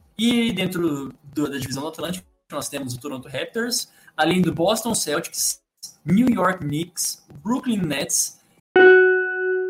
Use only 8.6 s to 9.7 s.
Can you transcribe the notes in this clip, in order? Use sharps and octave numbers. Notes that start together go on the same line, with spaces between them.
F#4